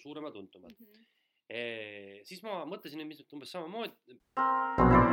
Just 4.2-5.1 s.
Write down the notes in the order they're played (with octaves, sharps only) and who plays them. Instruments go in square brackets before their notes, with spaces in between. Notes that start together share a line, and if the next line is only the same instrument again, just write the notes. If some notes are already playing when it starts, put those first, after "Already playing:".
[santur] C4 A#4
[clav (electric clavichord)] A#1 B2 F#3 [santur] C4
[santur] E4 C5 D5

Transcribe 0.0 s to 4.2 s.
suuremad, tuntumad. siis ma mõtlesin, mis umbes samamoodi,